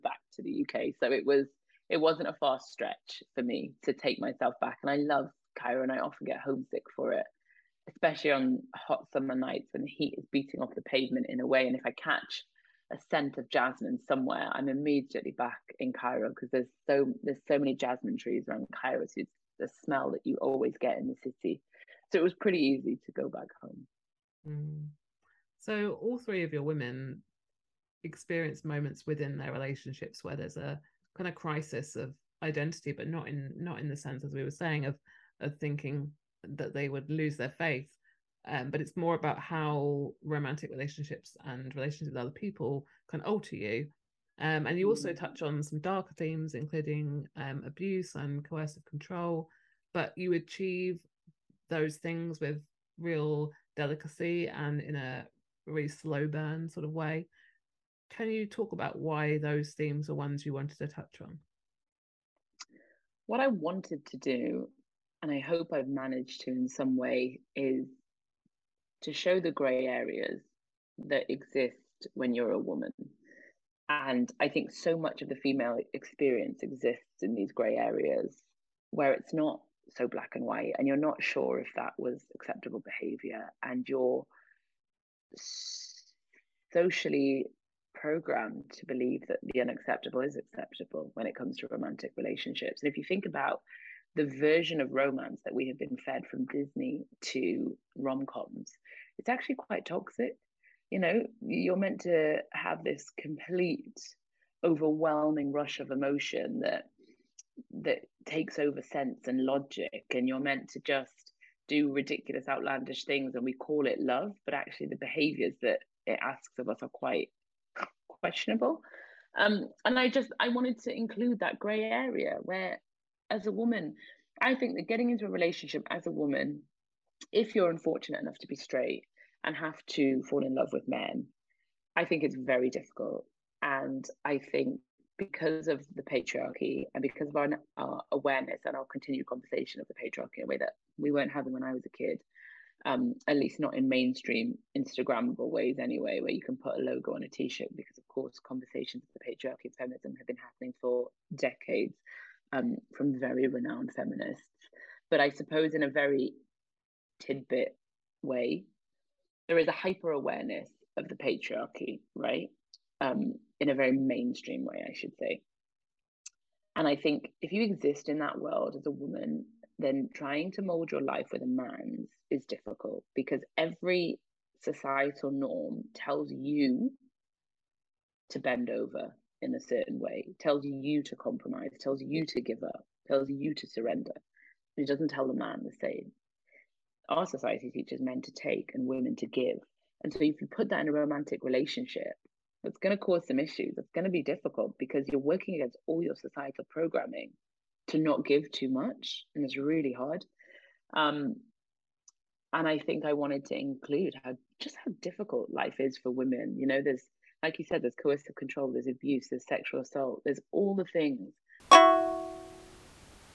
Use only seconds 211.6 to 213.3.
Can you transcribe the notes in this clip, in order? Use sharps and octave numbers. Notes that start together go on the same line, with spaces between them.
E4 F#4 C#6